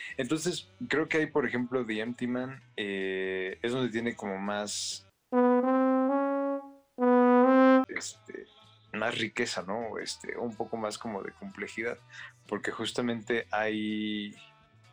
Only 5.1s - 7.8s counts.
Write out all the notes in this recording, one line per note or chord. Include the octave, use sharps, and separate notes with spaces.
B3
C4
C#4
B3
C4